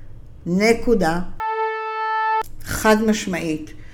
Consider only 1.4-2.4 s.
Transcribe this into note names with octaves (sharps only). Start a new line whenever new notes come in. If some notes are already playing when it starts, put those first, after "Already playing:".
Already playing: A4